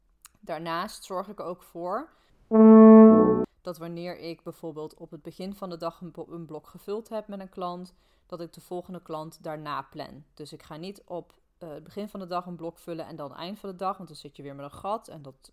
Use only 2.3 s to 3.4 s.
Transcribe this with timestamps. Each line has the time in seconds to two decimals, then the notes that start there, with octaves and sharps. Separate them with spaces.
2.52 A3
3.10 B1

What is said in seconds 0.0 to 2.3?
Daarnaast zorg ik er ook voor